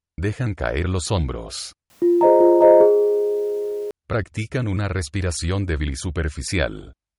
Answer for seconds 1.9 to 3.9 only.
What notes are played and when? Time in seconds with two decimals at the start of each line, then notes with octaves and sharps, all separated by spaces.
2.02 F4
2.21 G#4 C5 D#5 A#5
2.41 F4
2.61 G#4 C5 D#5 A#5
2.80 G#4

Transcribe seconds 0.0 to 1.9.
Dejan caer los hombros.